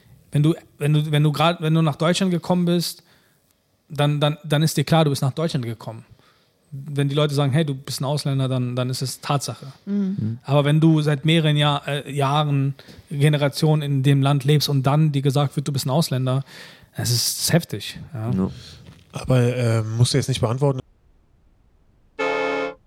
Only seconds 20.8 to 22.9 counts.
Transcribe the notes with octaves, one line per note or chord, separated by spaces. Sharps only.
C#3 F3 C#4 D#4 A4 C5